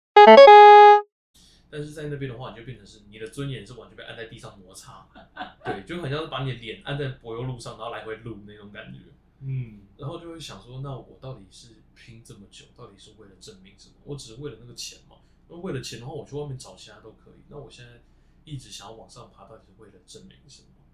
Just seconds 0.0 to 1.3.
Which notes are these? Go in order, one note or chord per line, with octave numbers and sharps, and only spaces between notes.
G#4
A3
C#5
G#4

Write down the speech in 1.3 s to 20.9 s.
但是在那边的话，你就变成是你的尊严是完全被按在地上摩擦，对，就很像是把你的脸按在柏油路上，然后来回撸那种感觉。嗯，然后就会想说，那我到底是拼这么久，到底是为了证明什么？我只是为了那个钱嘛。那为了钱的话，我去外面找其他都可以。那我现在一直想要往上爬，到底是为了证明什么？